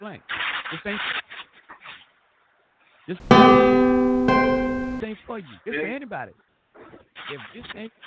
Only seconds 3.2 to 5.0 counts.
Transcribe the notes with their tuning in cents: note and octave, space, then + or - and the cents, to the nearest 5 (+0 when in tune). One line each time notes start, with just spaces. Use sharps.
B3 +40 G4 +0
C5 +0 G5 +0